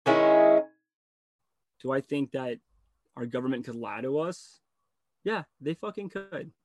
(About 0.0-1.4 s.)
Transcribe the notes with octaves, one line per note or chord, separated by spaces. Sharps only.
D#3 G#3 C#4 E4